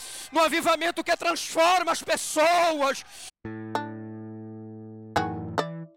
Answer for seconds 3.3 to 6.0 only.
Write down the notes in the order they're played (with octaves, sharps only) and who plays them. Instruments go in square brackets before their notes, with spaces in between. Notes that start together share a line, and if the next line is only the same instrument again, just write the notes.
[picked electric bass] A2
[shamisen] D4
[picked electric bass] F#2 A2 E3 [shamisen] D#3 F#4 G#4
[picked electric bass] E3 [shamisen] E4 D5